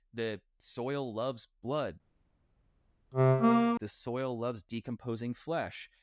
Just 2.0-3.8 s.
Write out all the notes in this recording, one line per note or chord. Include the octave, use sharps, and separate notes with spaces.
C3
A#3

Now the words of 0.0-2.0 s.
the soil loves blood.